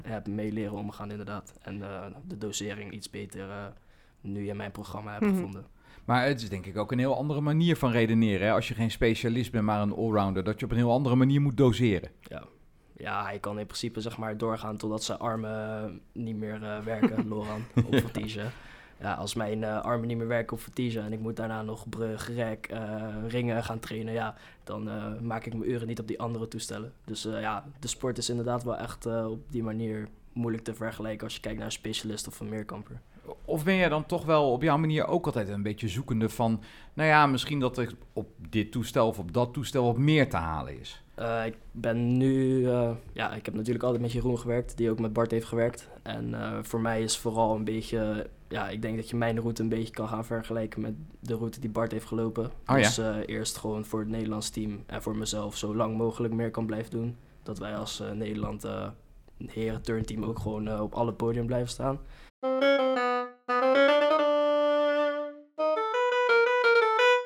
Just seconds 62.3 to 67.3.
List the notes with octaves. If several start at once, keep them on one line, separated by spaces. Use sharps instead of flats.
C4
C#4
C4
B3
B3
C4
C#4
D4
D4
D#4
D4
D#4
A4
B4
B4
A#4
B4
A#4
A#4
A4
B4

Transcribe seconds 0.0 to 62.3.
heb mee leren omgaan inderdaad. En eh, de dosering iets beter eh, nu in mijn programma heb Mhm. gevonden. Maar het is denk ik ook een heel andere manier van redeneren. Hè? Als je geen specialist bent, maar een allrounder, dat je op een heel andere manier moet doseren. Ja. Ja, hij kan in principe zeg maar doorgaan totdat zijn armen niet meer eh, werken, Loran, op vertige. Ja, als mijn eh, armen niet meer werken op vertige en ik moet daarna nog brug, rek, eh, ringen gaan trainen, ja, dan eh, maak ik mijn uren niet op die andere toestellen. Dus eh, ja, de sport is inderdaad wel echt eh, op die manier moeilijk te vergelijken als je kijkt naar een specialist of een meerkamper. Of ben jij dan toch wel op jouw manier ook altijd een beetje zoekende van... nou ja, misschien dat er op dit toestel of op dat toestel wat meer te halen is? Uh, ik ben nu, uh, ja, ik heb natuurlijk altijd met Jeroen gewerkt, die ook met Bart heeft gewerkt. En uh, voor mij is vooral een beetje, ja, ik denk dat je mijn route een beetje kan gaan vergelijken met de route die Bart heeft gelopen. Oh, dus ja? eerst gewoon voor het Nederlands team en voor mezelf zo lang mogelijk meer kan blijven doen. Dat wij als Nederland heren turnteam ook gewoon op alle podium blijven staan.